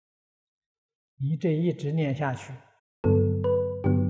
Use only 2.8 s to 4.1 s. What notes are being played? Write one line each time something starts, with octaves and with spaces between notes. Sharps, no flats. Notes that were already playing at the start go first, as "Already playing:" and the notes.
G2 D3 F#3 B3 A4
B4
G2 D3 F#3 B3 G4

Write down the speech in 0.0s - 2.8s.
你这一直念下去，